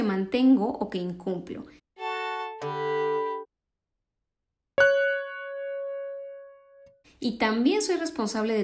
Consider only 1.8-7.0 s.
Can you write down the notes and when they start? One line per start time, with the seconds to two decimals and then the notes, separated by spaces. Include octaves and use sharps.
1.99 F#4 A4 A5
2.62 D3 G4 B5
4.78 C#5 F#6